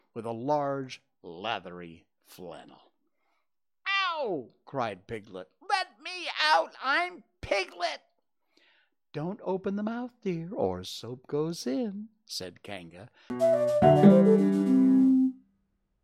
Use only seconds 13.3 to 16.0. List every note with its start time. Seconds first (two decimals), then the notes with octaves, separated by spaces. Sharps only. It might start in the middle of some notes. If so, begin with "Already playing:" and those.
Already playing: B2
13.40 E5
13.53 D5
13.68 D5
13.82 D3 F#3 E5
13.96 D5
14.03 E3 G3
14.10 C5
14.25 A4
14.38 D4
14.52 D4
14.66 C4